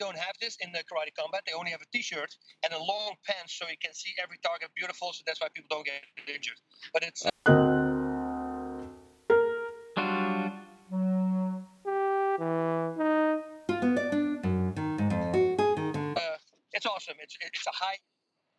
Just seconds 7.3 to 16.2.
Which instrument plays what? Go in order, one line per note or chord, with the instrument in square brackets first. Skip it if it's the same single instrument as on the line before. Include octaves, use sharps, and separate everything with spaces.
[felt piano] D2 C4 A#4 D#5 F#6
A#4
[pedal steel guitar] F#3 G3 D4 F4 F#4
[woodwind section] F#3
[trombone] G4
E3
D#4
[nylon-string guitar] F4
B3
D5
D4
F#2
D#3
G#2
F2
F#4
G#4
D#3
D3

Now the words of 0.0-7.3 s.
don't have this in the karate combat. They only have a t-shirt and a long pants, so you can see every target beautiful. So that's why people don't get injured. But it's uh,